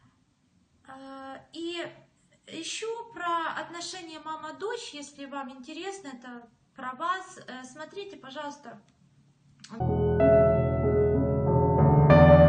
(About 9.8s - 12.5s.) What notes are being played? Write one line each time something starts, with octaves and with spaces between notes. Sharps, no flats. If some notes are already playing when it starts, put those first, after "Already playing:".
Already playing: E1 F#5
G#3
C#3 E5
E1
G#3
C#3
E1
D2
E2 D5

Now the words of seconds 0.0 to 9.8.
А, и еще про отношения мама-дочь, если вам интересно, это про вас, э, смотрите, пожалуйста, у